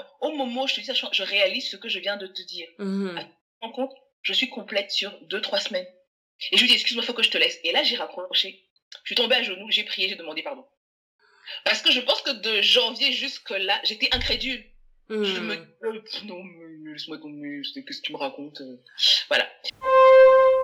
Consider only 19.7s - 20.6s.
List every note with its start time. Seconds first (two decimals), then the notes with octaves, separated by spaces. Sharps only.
19.85 C5